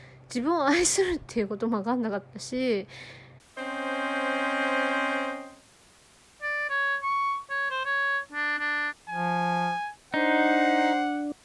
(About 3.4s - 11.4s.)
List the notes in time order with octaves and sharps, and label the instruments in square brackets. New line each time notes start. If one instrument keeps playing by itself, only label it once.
[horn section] C4 C#4 C5 D#5
[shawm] D5
C#5
C#6
C#5
C5
C#5
D4
D4
[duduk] F3 [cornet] G#5
[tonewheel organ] D4 [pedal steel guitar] D#4 [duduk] C5 [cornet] F#5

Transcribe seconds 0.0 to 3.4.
自分を愛するっていうことも分かんなかったし